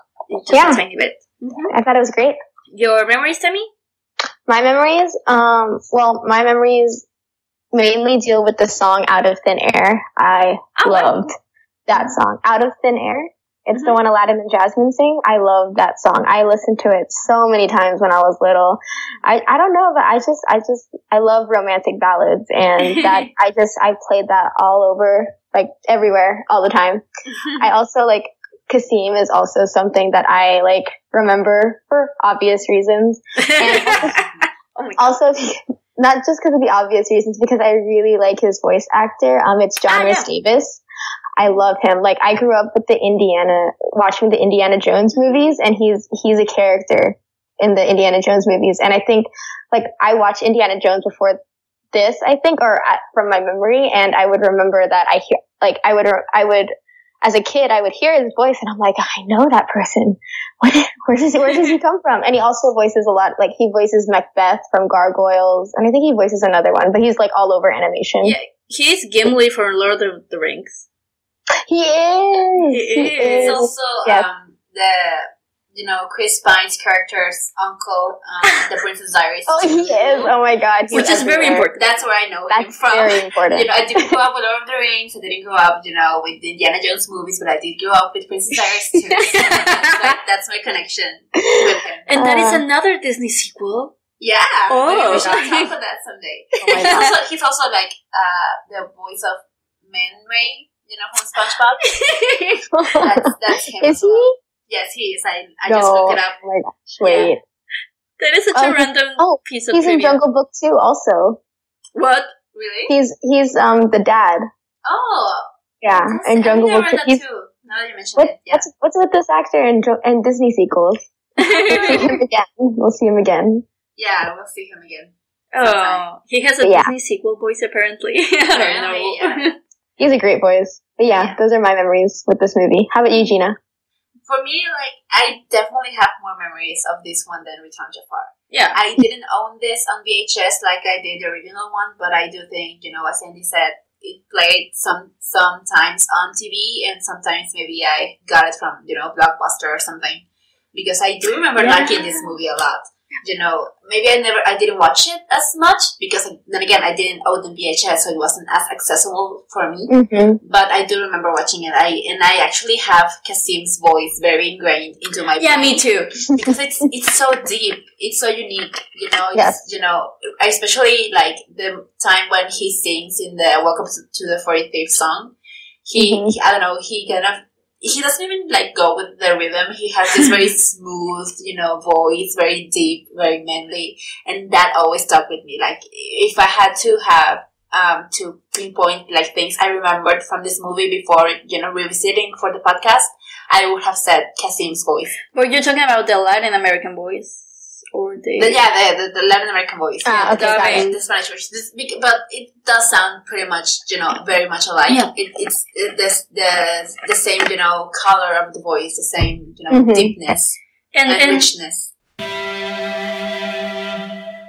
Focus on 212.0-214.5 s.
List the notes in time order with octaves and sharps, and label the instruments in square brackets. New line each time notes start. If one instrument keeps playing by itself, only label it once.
[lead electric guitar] G3 [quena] E5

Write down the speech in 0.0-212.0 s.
just Yeah. a tiny bit I thought it was great. your memories Tammy? My memories, um, well, my memories mainly deal with the song Out of Thin Air. I Oh, loved that song. Out of Thin Air. It's the one Aladdin and Jasmine sing. I love that song. I listened to it so many times when I was little. I, I don't know, but I just, I just, I love romantic ballads and that, I just, I played that all over, like everywhere, all the time. I also like Kasim is also something that I like remember for obvious reasons. Oh also not just because of the obvious reasons, because I really like his voice actor. Um, it's John Ah, Rhys yeah. Davies. I love him. Like I grew up with the Indiana, watching the Indiana Jones movies, and he's he's a character in the Indiana Jones movies. And I think like I watched Indiana Jones before this, I think, or uh, from my memory, and I would remember that I hear like I would I would as a kid I would hear his voice, and I'm like I know that person. Where, where does where does he come from? And he also voices a lot. Like he voices Macbeth from Gargoyles, and I think he voices another one, but he's like all over animation. yeah he's Gimli from Lord of the Rings He is. He He is. It's is. also Yes. um, the you know Chris Pine's character's uncle, um, the Princess Diaries. Oh, he is. Oh my god. he's which is very important That's where I know him from. very important. You know, I didn't grow up with Lord of the Rings. I didn't grow up, you know, with the Indiana Jones movies, but I did grow up with Princess Diaries too. So that's, my, that's my connection with him. and that is Uh. another Disney sequel Yeah. Oh. maybe we should talk about that someday. Oh my he's, also, he's also like uh, the voice of Man Ray, you know, from SpongeBob. That's, that's him. is he? Yes, he is. I, I no. just looked it up. Oh my gosh. Wait. that is such Oh, a random oh, piece of He's in Jungle Book too. Also, what Really? he's he's um the dad. Oh, Yeah, yes, in Jungle Book. read too. He's too. Now that you mention what, it, yeah. what's what's with this actor in Jo- in Disney sequels? We'll see him again. We'll see him again. Yeah, we'll see him again. oh he has a Yeah. Disney sequel voice apparently I don't Apparently, know yeah. He's a great voice. But yeah, Yeah. those are my memories with this movie. How about you, Gina? For me, like, I definitely have more memories of this one than Return to Jafar. yeah I didn't own this on VHS like I did the original one, but I do think, you know, as Andy said, it played some sometimes on TV and sometimes maybe I got it from, you know, Blockbuster or something. Because I do remember Yeah. liking this movie a lot. You know, maybe I never, I didn't watch it as much because then again, I didn't own the VHS, so it wasn't as accessible for me. Mm-hmm. But I do remember watching it. I and I actually have Kasim's voice very ingrained into my yeah brain me too because it's it's so deep, it's so unique. You know, it's, Yes. you know, especially like the time when he sings in the "Welcome to the Forty Fifth Song." He, Mhm. he, I don't know, he kind of he doesn't even like go with the rhythm. He has this very smooth, you know, voice, very deep, very manly, and that always stuck with me. Like if I had to have um to pinpoint like things I remembered from this movie before, you know, revisiting for the podcast, I would have said Kasim's voice. but you're talking about the Latin American voice or the The, yeah, the, the, the Latin American voice. Ah, okay, the, got the, the Spanish version. This, but it does sound pretty much, you know, very much alike. Yeah. It, it's it, the, the, the same, you know, color of the voice, the same, you know, Mhm. deepness and and, and richness.